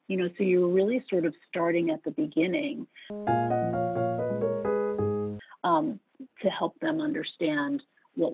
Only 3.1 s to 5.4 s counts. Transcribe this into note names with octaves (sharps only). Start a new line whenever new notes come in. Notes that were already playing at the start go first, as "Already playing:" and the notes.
Already playing: G#3
A#2 F5 G#5
D#5 F#5
F3
C#5 F5
A#2 C#5 F5
B4 D#5
G#3
A#4 C#5
G#3 G#4 B4
G#2 G#4